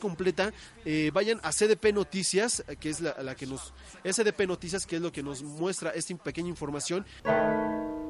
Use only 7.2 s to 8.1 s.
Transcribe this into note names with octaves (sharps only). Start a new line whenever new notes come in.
D#3 A3 B4 C#5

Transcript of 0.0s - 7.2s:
completa, eh, vayan a CDP Noticias, que es la, la que nos SDP Noticias, que es lo que nos muestra esta pequeña información.